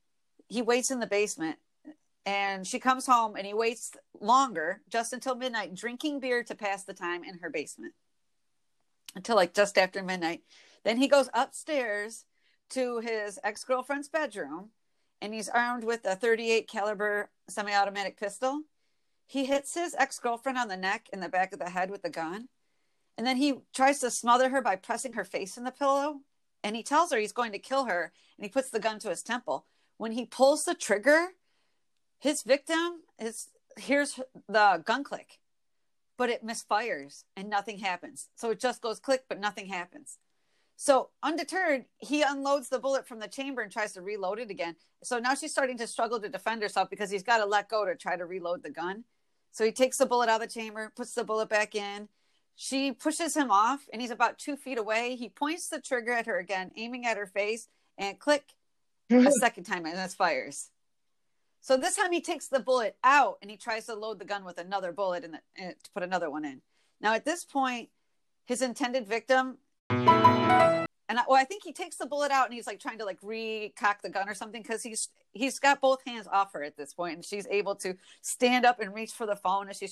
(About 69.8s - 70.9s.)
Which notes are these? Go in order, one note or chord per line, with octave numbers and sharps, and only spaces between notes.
B2
A3 E4 B5
B2 B5
A3 E4
F#5
E3 E5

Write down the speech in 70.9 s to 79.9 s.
and I, well, I think he takes the bullet out and he's like trying to like recock the gun or something because he's he's got both hands off her at this point and she's able to stand up and reach for the phone as she's